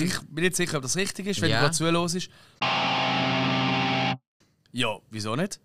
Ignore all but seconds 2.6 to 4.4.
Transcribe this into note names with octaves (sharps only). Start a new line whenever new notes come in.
F#2 C3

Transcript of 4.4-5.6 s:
Ja, wieso nicht?